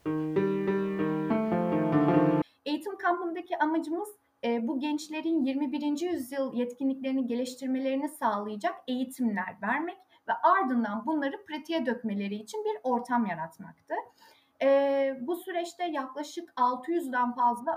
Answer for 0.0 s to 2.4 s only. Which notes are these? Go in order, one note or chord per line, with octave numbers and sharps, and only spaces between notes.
D#3
G3
G3
D#3
A3
F3
D#3
D3
F3
D#3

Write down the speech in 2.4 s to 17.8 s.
Eğitim kampındaki amacımız e, bu gençlerin 21. yüzyıl yetkinliklerini geliştirmelerini sağlayacak eğitimler vermek ve ardından bunları pratiğe dökmeleri için bir ortam yaratmaktı. E, bu süreçte yaklaşık 600'den fazla